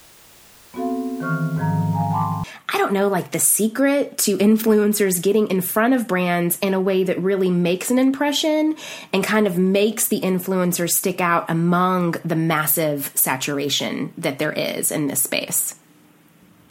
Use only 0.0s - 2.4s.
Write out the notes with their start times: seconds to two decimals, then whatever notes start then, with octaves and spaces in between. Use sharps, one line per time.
0.74 B3 C4 F#4 A4 F5
1.20 D#3 E3 C5 C#6 F6
1.56 G#2 D#3 F3 A#5
1.93 F5 G#5 A#5
2.11 G5 A5 B5 C6 D6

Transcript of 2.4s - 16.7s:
I don't know, like the secret to influencers getting in front of brands in a way that really makes an impression and kind of makes the influencer stick out among the massive saturation that there is in this space?